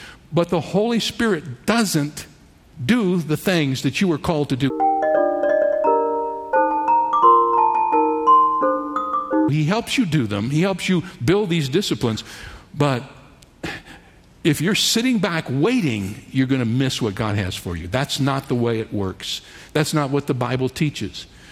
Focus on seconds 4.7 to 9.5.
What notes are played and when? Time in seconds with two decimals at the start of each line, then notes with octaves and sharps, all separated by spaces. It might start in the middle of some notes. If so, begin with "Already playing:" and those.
Already playing: D#4 G4 A#4
4.80 G5
5.02 D#5
5.14 D4 F4 A4 D5
5.43 D5
5.49 D#5
5.62 D5
5.72 D#5
5.84 D4 G4 A#4 A#5
6.53 D#4 A4 C5 A5
6.71 A5
6.88 A#5
7.13 D6
7.22 F4 A#4 C6
7.53 A#5
7.58 A5
7.75 A5
7.92 D#4 A#4 A5
8.27 C6
8.61 D4 A4 C5
8.96 D#6
9.13 D6
9.31 D#4 G4 C5